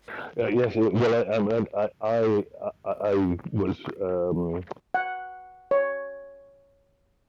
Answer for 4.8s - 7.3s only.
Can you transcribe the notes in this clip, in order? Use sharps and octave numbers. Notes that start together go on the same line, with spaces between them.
F#5
C#5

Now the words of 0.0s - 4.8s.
Uh, yes, well, I, um, I, I, I, I was, um,